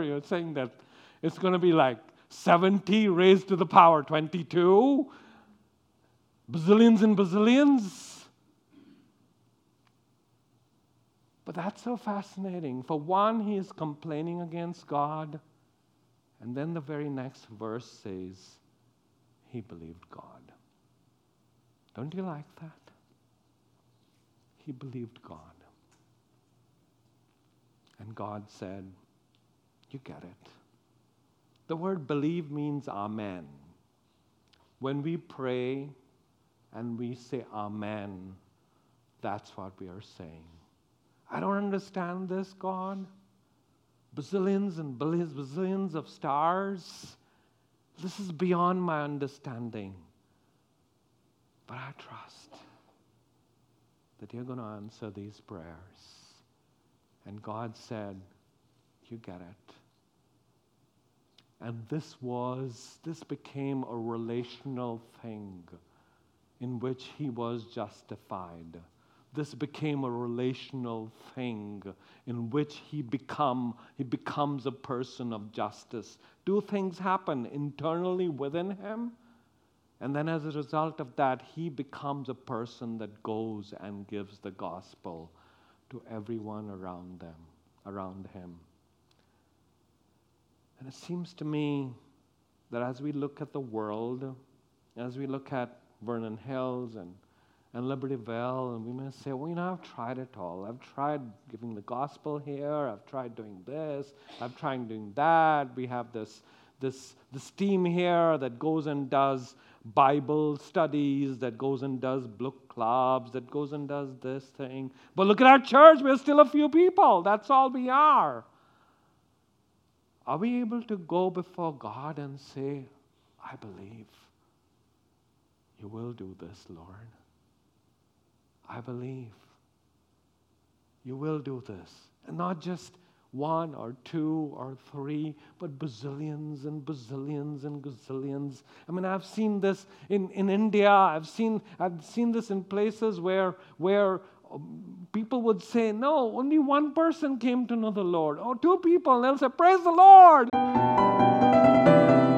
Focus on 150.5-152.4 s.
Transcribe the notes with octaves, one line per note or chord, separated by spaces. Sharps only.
B3 G5
B2 A5
G3 B5
B2 G5
B3 G5
E5
C3 E5
E5
E3 D5
C3 E5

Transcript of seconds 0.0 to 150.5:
You're saying that it's going to be like 70 raised to the power 22? Bazillions and bazillions? But that's so fascinating. For one, he is complaining against God. And then the very next verse says, he believed God. Don't you like that? He believed God. And God said, You get it. The word believe means amen. When we pray and we say amen, that's what we are saying. I don't understand this, God. Bazillions and billions, bazillions of stars. This is beyond my understanding. But I trust that you're going to answer these prayers. And God said, You get it. And this was, this became a relational thing in which he was justified. This became a relational thing in which he become he becomes a person of justice. Do things happen internally within him? And then, as a result of that, he becomes a person that goes and gives the gospel to everyone around them, around him. And it seems to me that as we look at the world, as we look at Vernon Hills and, and Libertyville, and we may say, well, you know, I've tried it all. I've tried giving the gospel here. I've tried doing this. I've tried doing that. We have this, this, this team here that goes and does Bible studies, that goes and does book clubs, that goes and does this thing. But look at our church, we're still a few people. That's all we are. Are we able to go before God and say, I believe you will do this, Lord? I believe you will do this. And not just one or two or three, but bazillions and bazillions and gazillions. I mean, I've seen this in, in India. I've seen, I've seen this in places where, where um, people would say, No, only one person came to know the Lord. Or oh, two people. And they'll say, Praise the Lord.